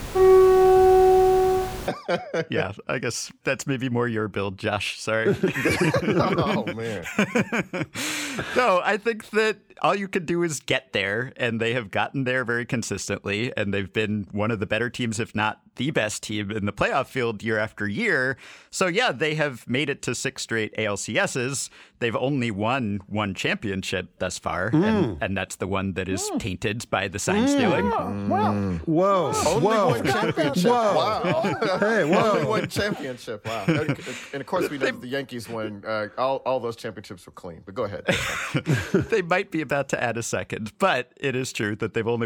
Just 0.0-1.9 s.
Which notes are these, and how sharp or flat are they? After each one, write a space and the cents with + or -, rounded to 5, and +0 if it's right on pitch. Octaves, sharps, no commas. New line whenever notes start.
F#4 +20